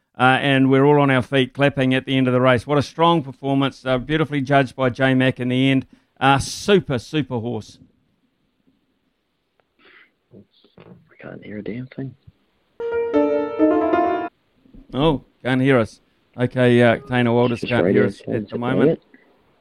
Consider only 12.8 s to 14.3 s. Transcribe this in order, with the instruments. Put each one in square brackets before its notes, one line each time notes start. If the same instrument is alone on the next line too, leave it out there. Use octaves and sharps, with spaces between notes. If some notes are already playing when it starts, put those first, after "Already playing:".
Already playing: [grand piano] A#4
A#4
[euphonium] D4 [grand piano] A4
[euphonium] D#4 [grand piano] A4
[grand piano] F4
E4
F4
F#4